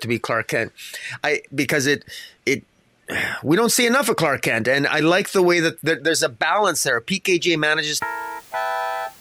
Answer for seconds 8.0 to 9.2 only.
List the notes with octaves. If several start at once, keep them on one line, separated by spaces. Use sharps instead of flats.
E4 A4 A#4
B4 E5 G5 A5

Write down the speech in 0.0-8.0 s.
to be Clark Kent. I because it it we don't see enough of Clark Kent, and I like the way that there's a balance there. PKJ manages